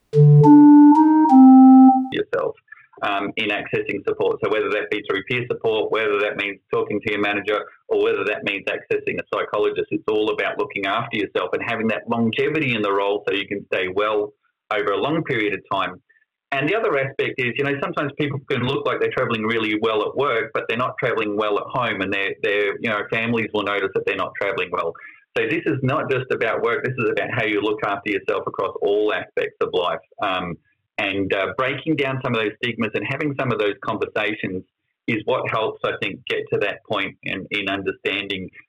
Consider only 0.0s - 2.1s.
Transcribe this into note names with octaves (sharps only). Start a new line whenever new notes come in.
D3
D4
D#4
C4